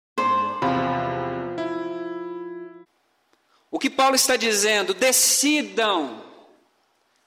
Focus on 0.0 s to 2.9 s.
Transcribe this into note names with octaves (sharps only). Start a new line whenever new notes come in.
G#2 D4 C5
E2 C3 F3 B5
E4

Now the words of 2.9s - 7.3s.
O que Paulo está dizendo? Decidam,